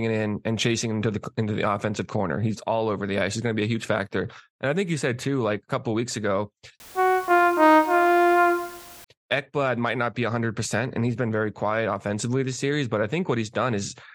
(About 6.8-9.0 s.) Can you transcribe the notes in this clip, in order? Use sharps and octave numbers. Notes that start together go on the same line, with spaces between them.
F#4
F4
D#4
F4